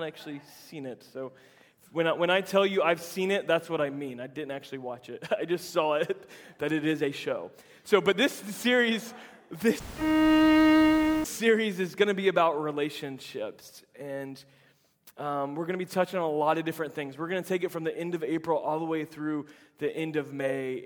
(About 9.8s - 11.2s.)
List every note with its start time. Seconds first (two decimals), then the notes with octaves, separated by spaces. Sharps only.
10.02 D#4